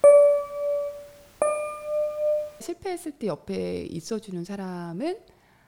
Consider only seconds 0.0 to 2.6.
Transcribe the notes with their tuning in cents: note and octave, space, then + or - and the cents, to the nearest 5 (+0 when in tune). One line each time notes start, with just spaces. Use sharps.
D5 -30
D5 +40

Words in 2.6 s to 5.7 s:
실패했을 때 옆에 있어주는 사람은